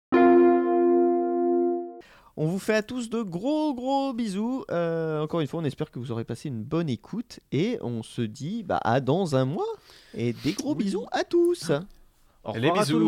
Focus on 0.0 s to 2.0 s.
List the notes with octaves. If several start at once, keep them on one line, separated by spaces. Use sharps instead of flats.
C4 F4 A#4 F5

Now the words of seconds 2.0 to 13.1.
On vous fait à tous de gros gros bisous. Euh, encore une fois, on espère que vous aurez passé une bonne écoute et on se dit bah, à dans un mois. Et des gros bisous à tous. Au Les revoir à tout le bisous.